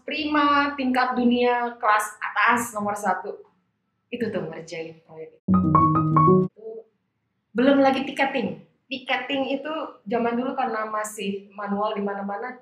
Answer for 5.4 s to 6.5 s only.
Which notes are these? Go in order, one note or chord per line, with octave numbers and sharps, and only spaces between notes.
F#2
D#6
D#3
C#6
D#3
D#3 D#6
D#3
C#6
F#3